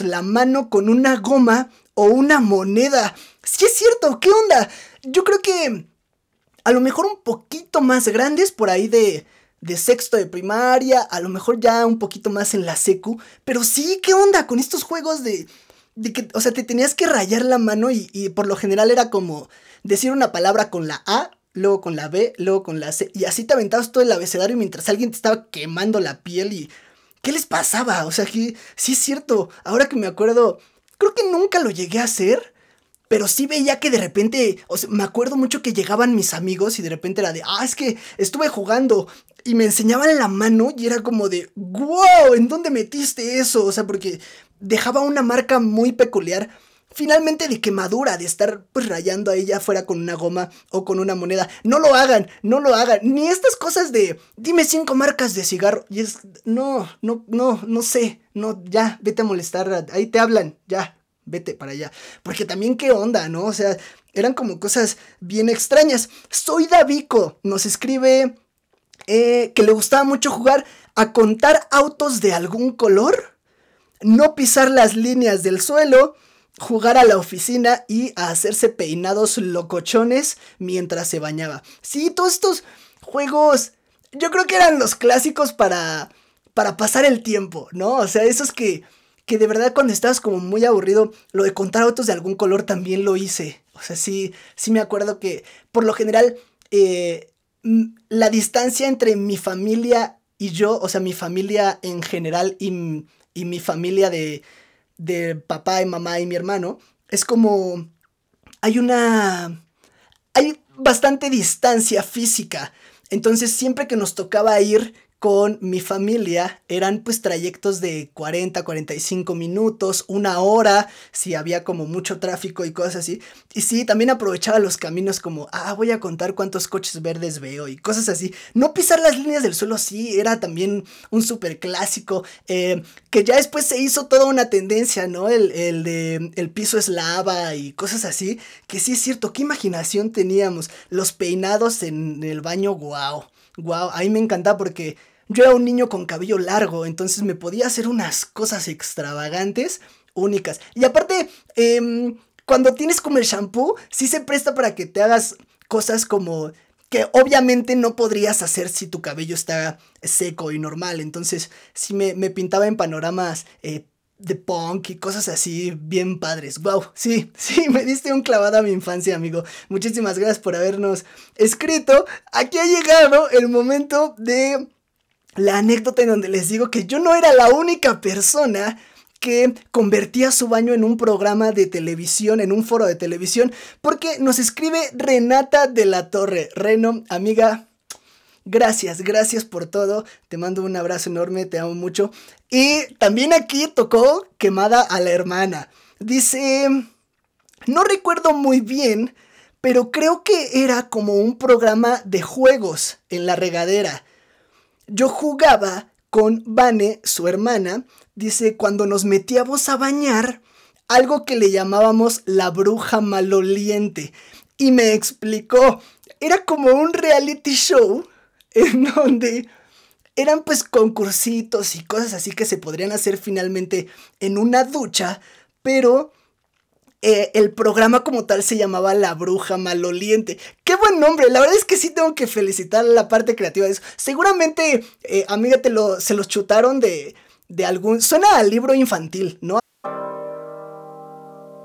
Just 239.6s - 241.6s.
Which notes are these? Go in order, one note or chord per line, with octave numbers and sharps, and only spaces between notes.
D#3 G3 C4 D5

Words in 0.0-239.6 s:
la mano con una goma o una moneda? Sí es cierto, ¿qué onda? Yo creo que a lo mejor un poquito más grandes por ahí de de sexto de primaria, a lo mejor ya un poquito más en la secu, pero sí, ¿qué onda con estos juegos de de que, o sea, te tenías que rayar la mano y, por lo general era como decir una palabra con la A, luego con la B, luego con la C, y así te aventabas todo el abecedario mientras alguien te estaba quemando la piel y... ¿Qué les pasaba? O sea, que sí es cierto, ahora que me acuerdo, creo que nunca lo llegué a hacer, pero sí veía que de repente, o sea, me acuerdo mucho que llegaban mis amigos y de repente era de, ah, es que estuve jugando y me enseñaban la mano y era como de, wow, ¿en dónde metiste eso? O sea, porque dejaba una marca muy peculiar. Finalmente de quemadura, de estar pues rayando a ella fuera con una goma o con una moneda. No lo hagan, no lo hagan. Ni estas cosas de dime cinco marcas de cigarro. Y es, no, no, no, no sé. No, ya, vete a molestar. Ahí te hablan, ya, vete para allá. Porque también qué onda, ¿no? O sea, eran como cosas bien extrañas. Soy Davico, nos escribe eh, que le gustaba mucho jugar a contar autos de algún color, no pisar las líneas del suelo, jugar a la oficina y a hacerse peinados locochones mientras se bañaba. Sí, todos estos juegos yo creo que eran los clásicos para para pasar el tiempo, ¿no? O sea, esos que que de verdad cuando estabas como muy aburrido, lo de contar autos de algún color también lo hice. O sea, sí, sí me acuerdo que por lo general eh, la distancia entre mi familia y yo, o sea, mi familia en general y, mi familia de, de papá y mamá y mi hermano, es como... Hay una... Hay bastante distancia física. Entonces siempre que nos tocaba ir con mi familia eran pues trayectos de 40, 45 minutos, una hora, si había como mucho tráfico y cosas así. Y sí, también aprovechaba los caminos como, ah, voy a contar cuántos coches verdes veo y cosas así. No pisar las líneas del suelo, sí, era también un súper clásico, eh, que ya después se hizo toda una tendencia, ¿no? El, el de el piso es lava y cosas así, que sí es cierto, qué imaginación teníamos. Los peinados en el baño, wow wow, a mí me encantaba porque yo era un niño con cabello largo, entonces me podía hacer unas cosas extravagantes, únicas. Y aparte, em, cuando tienes como el shampoo, sí se presta para que te hagas cosas como que obviamente no podrías hacer si tu cabello está seco y normal. Entonces, sí me, pintaba en panoramas eh, de punk y cosas así bien padres. Wow, sí, sí, me diste un clavado a mi infancia, amigo. Muchísimas gracias por habernos escrito. Aquí ha llegado el momento de la anécdota en donde les digo que yo no era la única persona que convertía su baño en un programa de televisión, en un foro de televisión, porque nos escribe Renata de la Torre. Reno, amiga, Gracias, gracias por todo. Te mando un abrazo enorme, te amo mucho. Y también aquí tocó quemada a la hermana. Dice, no recuerdo muy bien, pero creo que era como un programa de juegos en la regadera. Yo jugaba con Vane, su hermana, dice, cuando nos metíamos a bañar, algo que le llamábamos la bruja maloliente. Y me explicó, era como un reality show en donde eran pues concursitos y cosas así que se podrían hacer finalmente en una ducha, pero eh, el programa como tal se llamaba La Bruja Maloliente. ¡Qué buen nombre! La verdad es que sí tengo que felicitar la parte creativa de eso. Seguramente, eh, amiga, te lo, se los chutaron de, de algún... Suena al libro infantil, ¿no?